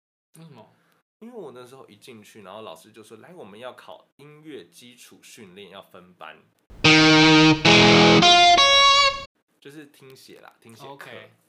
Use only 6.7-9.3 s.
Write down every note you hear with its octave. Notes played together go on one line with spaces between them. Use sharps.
D#3
E3 G#3
F4
C#5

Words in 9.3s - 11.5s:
就是听写啦，听写课。